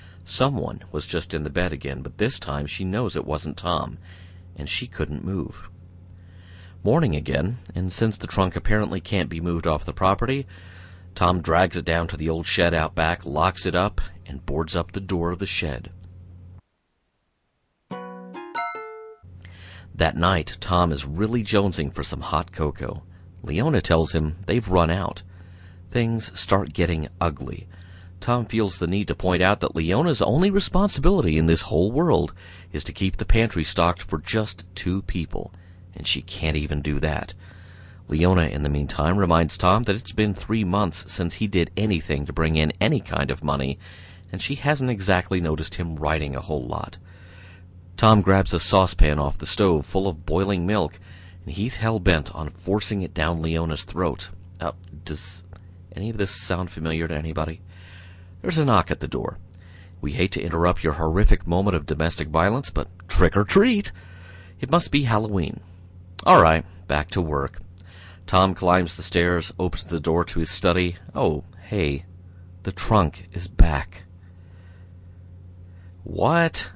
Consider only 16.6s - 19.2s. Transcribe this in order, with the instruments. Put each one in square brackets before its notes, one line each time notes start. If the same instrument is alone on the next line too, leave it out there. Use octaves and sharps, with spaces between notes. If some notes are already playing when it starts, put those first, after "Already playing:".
[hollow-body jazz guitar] F#3 B3 B4
D#4 F4 G#5
[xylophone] F5 E6 F#6 [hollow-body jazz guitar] A#5
[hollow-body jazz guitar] A4